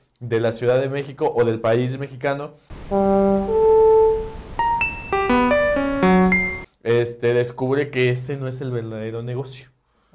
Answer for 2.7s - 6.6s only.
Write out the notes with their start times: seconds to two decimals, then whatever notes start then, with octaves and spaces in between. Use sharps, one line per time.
2.91 G3
3.49 A4
4.59 A#5
4.81 E7
5.12 G4
5.29 B3
5.51 D5
5.76 C#4
6.03 F#3
6.32 C7